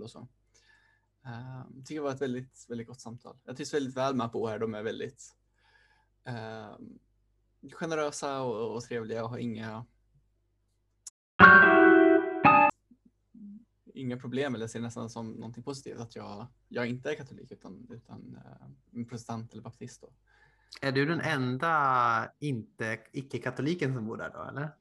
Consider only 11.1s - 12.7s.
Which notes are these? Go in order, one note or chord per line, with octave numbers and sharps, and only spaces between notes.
F#3 G3 C#6 F6 G6
E4 F#4 G4 E5
D4 G#5 A5 D#6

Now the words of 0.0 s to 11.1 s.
och så. Ehm, jag tycker det var ett väldigt, väldigt gott samtal. Jag trivs väldigt väl med att bo här. De är väldigt generösa och, och trevliga och har inga,